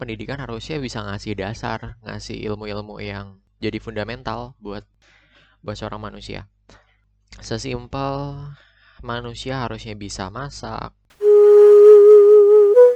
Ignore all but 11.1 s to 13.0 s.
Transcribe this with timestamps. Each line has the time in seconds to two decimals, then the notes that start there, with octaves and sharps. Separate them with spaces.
11.22 G#4
12.75 B4